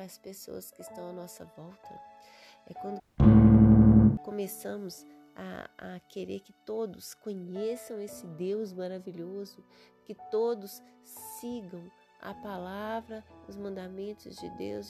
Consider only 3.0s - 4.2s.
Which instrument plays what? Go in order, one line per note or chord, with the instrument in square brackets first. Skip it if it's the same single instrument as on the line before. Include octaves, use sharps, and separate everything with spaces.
[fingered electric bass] C#2 A2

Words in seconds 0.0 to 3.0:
as pessoas que estão à nossa volta, é quando